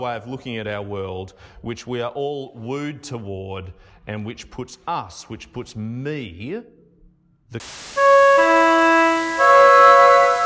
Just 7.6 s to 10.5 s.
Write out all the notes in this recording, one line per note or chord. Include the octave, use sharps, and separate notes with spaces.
C#5
E4
B4 C#5 F5 E6